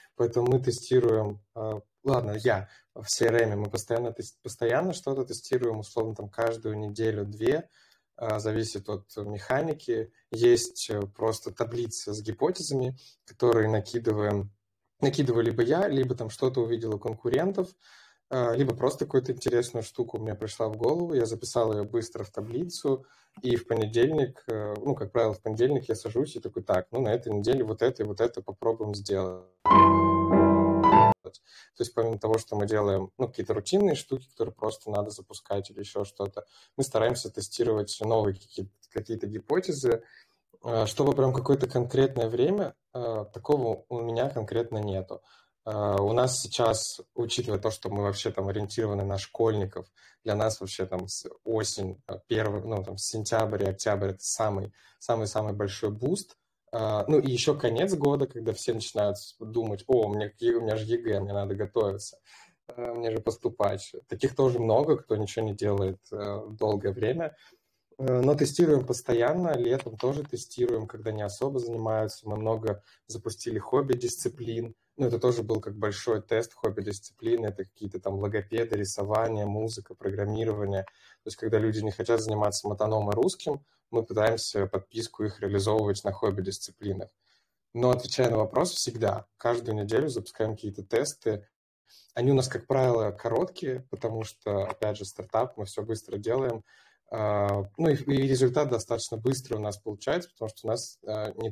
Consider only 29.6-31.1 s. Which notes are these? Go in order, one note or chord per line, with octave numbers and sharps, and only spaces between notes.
B5
F#2 E3 G3 C6
F#2 E3 G3
B5
A2 E3 G3 A5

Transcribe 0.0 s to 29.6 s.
поэтому мы тестируем, ладно, я в CRM, мы постоянно, постоянно что-то тестируем, условно, там, каждую неделю-две, зависит от механики. Есть э, просто таблица с гипотезами, которые накидываем накидываю либо я, либо там что-то увидел у конкурентов, либо просто какую-то интересную штуку мне пришла в голову, я записал ее быстро в таблицу, и в понедельник, э, ну, как правило, в понедельник я сажусь и такой, так, ну, на этой неделе вот это и вот это попробуем сделать.